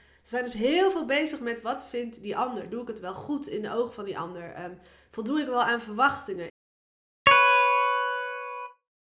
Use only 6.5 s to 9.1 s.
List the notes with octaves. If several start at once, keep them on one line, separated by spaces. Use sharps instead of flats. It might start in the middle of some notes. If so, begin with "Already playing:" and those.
B4 C#5